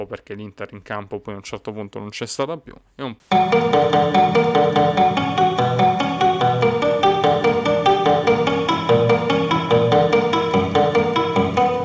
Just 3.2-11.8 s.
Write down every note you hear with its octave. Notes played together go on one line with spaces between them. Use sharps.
F#3
A#3
D3
D3
F#3
A#3
D3
D3
F#3
C#4
F#4
B2
F#3
C#4
F#4
B2
A#3
D4
G4
D3
A#3
D4
G4
D3
A#3
C#4
E4
A#2
A#3
C#4
E4
A#2
D3
A#3
E4
F#2
D3
A#3
E4
F#2
B3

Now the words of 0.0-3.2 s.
perché l'Inter in campo poi a un certo punto non c'è stata più e un